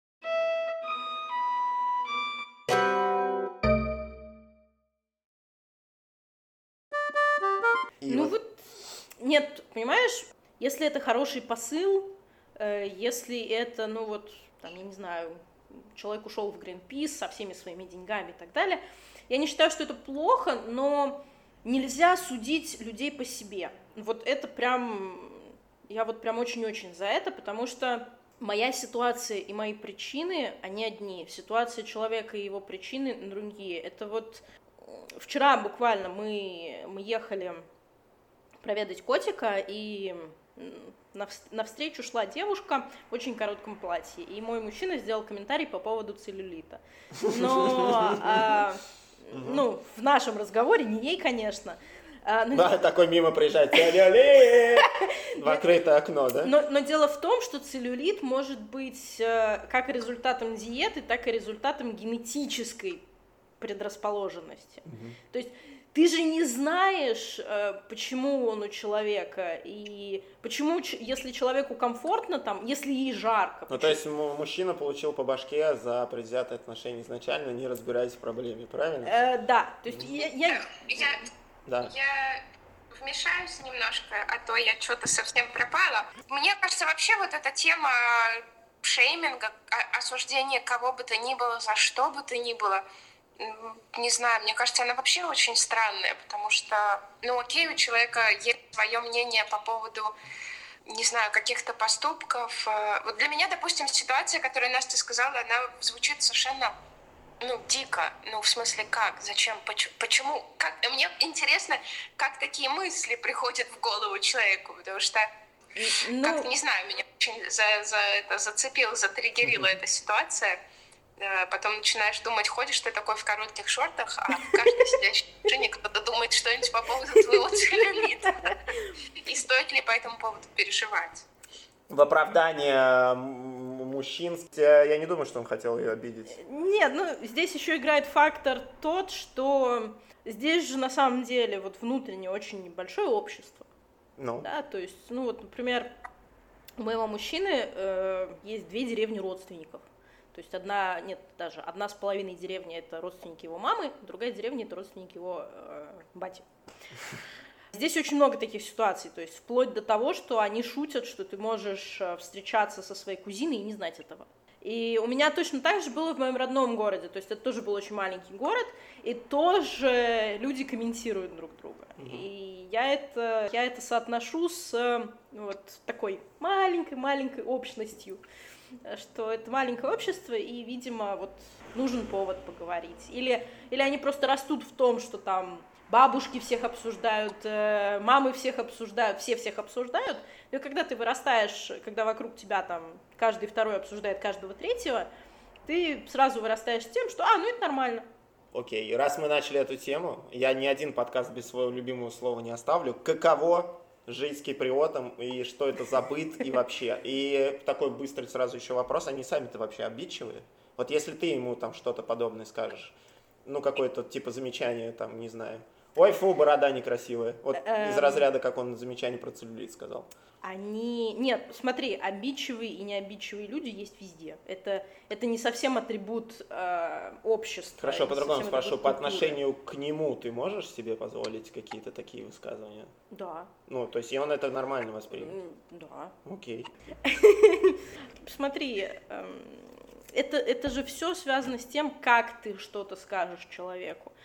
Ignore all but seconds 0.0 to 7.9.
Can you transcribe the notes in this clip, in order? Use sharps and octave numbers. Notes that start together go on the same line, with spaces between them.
E5
D#6
B5
D6
G3 C4 F#4 B4
C2 A3 D#5 D7
D5
D5
G4
A#4
C6